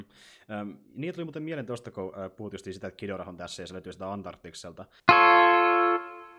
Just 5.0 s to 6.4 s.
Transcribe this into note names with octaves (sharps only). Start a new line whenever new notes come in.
F4 A4 C#5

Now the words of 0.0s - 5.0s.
Ähm, niin tuli muuten mieleen tuosta, kun äh, puhut sitä, että Kidorah on tässä ja se löytyy sitä Antarktikselta,